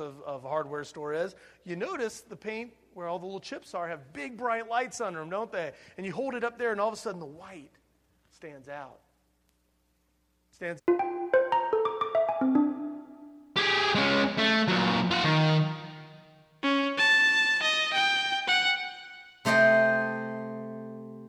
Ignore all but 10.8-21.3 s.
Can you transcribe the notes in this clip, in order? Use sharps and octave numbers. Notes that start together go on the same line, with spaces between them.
F4
G5
C5
A#5
A4
D6
D6
E5
G#5
C4
D4
G4 G#4
G#3 C#4
A3
A#2 F#3
F4 F#5
D#3
C#4
A5
D#5
G5
F#5
C3 A3 C5 D#5 G5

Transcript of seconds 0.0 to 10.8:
of, of hardware store is, you notice the paint where all the little chips are have big bright lights under them, don't they? And you hold it up there, and all of a sudden the white stands out. Stands